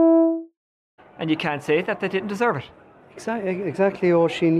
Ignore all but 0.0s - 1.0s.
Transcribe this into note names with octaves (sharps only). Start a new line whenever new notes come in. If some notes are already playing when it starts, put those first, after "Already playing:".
Already playing: E4